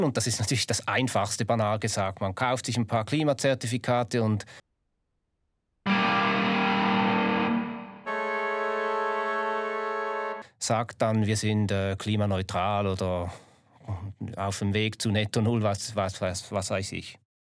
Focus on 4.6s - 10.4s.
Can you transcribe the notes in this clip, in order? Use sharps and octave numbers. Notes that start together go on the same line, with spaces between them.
G3 A#3
G#3 A3 A4 C#5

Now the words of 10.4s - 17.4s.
sagt dann, wir sind äh, klimaneutral oder auf dem Weg zu Netto Null, was, was, was, was weiß ich.